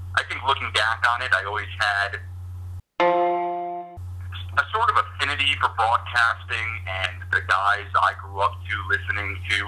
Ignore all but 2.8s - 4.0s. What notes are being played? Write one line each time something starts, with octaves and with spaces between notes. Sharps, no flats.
F3